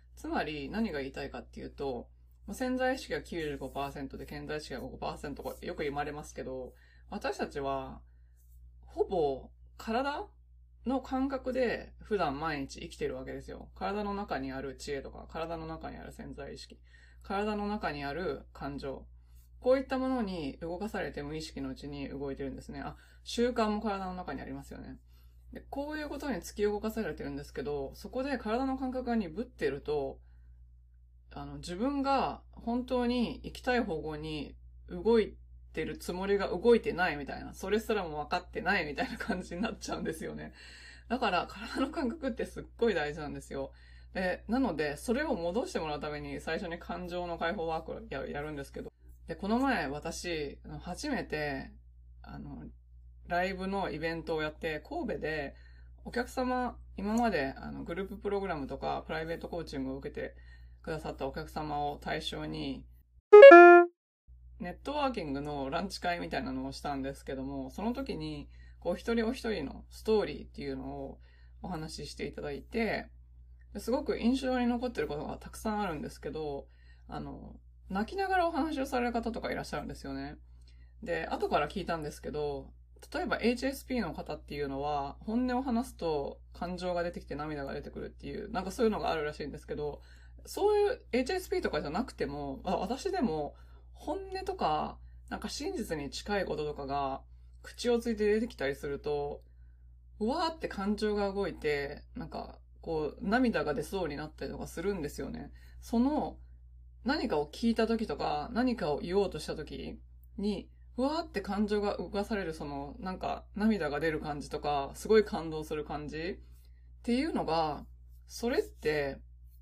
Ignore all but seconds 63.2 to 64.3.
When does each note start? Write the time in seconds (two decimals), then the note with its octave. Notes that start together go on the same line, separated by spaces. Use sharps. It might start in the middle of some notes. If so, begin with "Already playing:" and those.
63.33 G#4
63.42 C#5
63.51 F4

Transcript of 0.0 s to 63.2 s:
つまり、何が言いたいかっていうと、潜在意識が95%で潜在意識が5%とよく言われますけど、私たちは、ほぼ体の感覚で普段毎日生きてるわけですよ。体の中にある知恵とか、体の中にある潜在意識、体の中にある感情。こういったものに動かされて無意識のうちに動いてるんですね。あ、習慣も体の中にありますよね。で、こういうことに突き動かされてるんですけど、そこで体の感覚が鈍ってると、あの、自分が本当に行きたい方向に動いてるつもりが動いてないみたいな、それすらも分かってないみたいな感じになっちゃうんですよね。だから体の感覚ってすっごい大事なんですよ。で、なので、それを戻してもらうために最初に感情の解放ワークをややるんですけど、で、この前私、初めて、あの、ライブのイベントをやって、神戸で、お客様、今まであのグループプログラムとかプライベートコーチングを受けてくださったお客様を対象に、